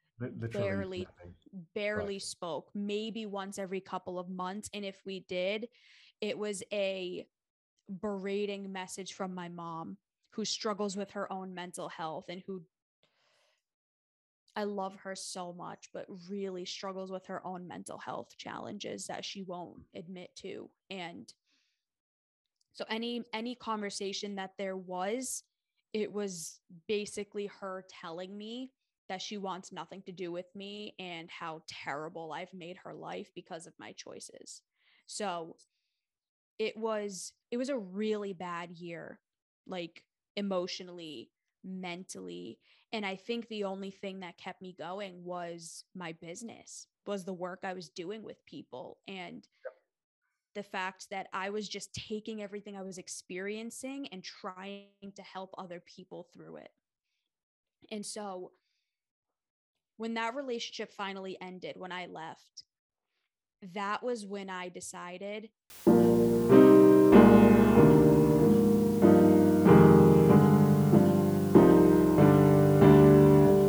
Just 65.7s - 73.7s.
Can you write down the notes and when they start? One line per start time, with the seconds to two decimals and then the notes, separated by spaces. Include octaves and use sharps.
65.87 C2 A#2 F3 A#3
66.49 C3 G3 C4 D#4
67.12 C2 A#2 G#3
67.75 D2 C3 D#3 A#3 D4
68.39 G#2 F3 A#3
69.02 G2 F3 A#3 D#4
69.66 F2 C3 D#3 G#3
70.29 G2 D3 G#3
70.92 G2 F3 C4
71.55 C2 C3 F3 C4 D#4
72.18 G2 D3 G3 D4
72.81 D2 D3 G3 D4
73.46 D3 G3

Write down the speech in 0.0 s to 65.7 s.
barely, barely right. spoke, maybe once every couple of months. And if we did, it was a berating message from my mom who struggles with her own mental health and who I love her so much, but really struggles with her own mental health challenges that she won't admit to. And so any any conversation that there was, it was basically her telling me that she wants nothing to do with me and how terrible I've made her life because of my choices. So it was it was a really bad year like emotionally mentally. And i think the only thing that kept me going was my business was the work i was doing with people. And the fact that I was just taking everything I was experiencing and trying to help other people through it. And so when that relationship finally ended, when I left, that was when I decided,